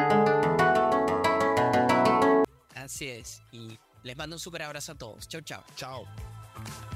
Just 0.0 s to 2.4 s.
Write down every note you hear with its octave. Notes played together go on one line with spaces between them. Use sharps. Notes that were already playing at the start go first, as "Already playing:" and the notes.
Already playing: D3 G#4
G#3
D4
E2
E3 F#4
A3
C#4
F#2
A3 E4
C#4
B2
B2
F#3 E4
A3
C#4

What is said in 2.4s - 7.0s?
Así es. Y les mando un súper abrazo a todos. Chao, chao. Chao.